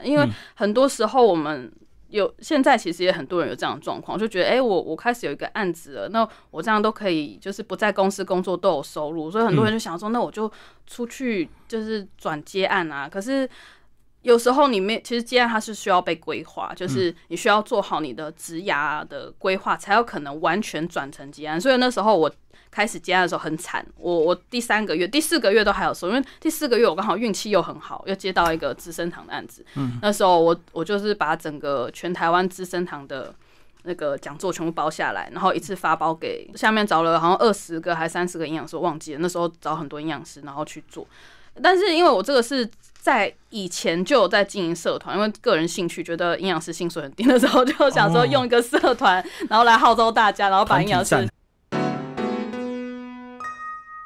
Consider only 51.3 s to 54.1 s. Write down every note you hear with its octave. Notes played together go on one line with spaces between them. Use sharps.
D3 F#3 A3 B3 E4 F#4
C3
G#3 A3 B3 E4 F#4 G4
B3
D#6 A#6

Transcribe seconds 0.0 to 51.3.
因为很多时候我们有现在其实也很多人有这样的状况，就觉得哎、诶我我开始有一个案子了，那我这样都可以，就是不在公司工作都有收入，所以很多人就想说，那我就出去就是转接案啊。可是有时候你没，其实接案它是需要被规划，就是你需要做好你的职涯的规划，才有可能完全转成接案。所以那时候我开始接案的时候很惨，我我第三个月、第四个月都还有收，因为第四个月我刚好运气又很好，又接到一个资生堂的案子。嗯，那时候我我就是把整个全台湾资生堂的。那个讲座全部包下来，然后一次发包给下面找了好像二十个还三十个营养师，我忘记了。那时候找很多营养师，然后去做。但是因为我这个是在以前就有在经营社团，因为个人兴趣，觉得营养师薪水很低的时候，就想说用一个社团，然后来号召大家，然后把营养师